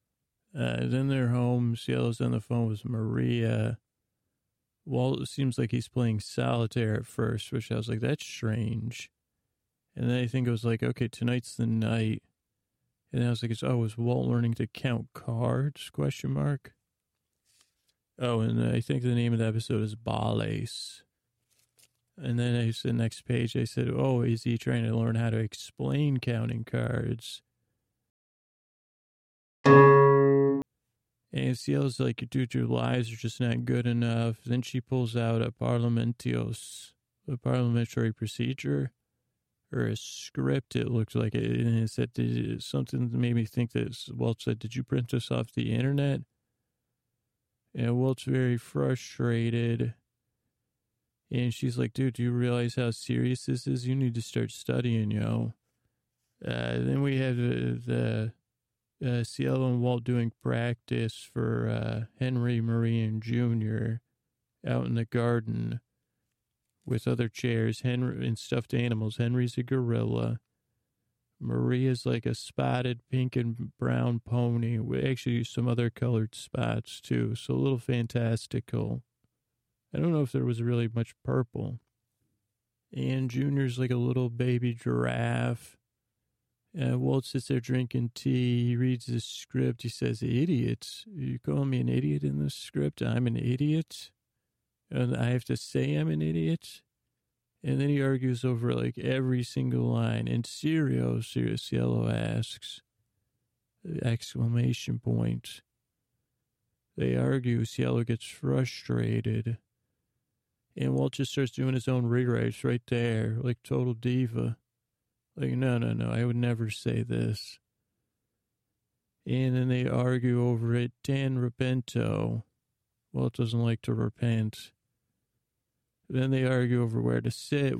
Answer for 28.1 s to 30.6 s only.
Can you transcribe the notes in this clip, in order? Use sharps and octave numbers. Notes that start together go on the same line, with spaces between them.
C#3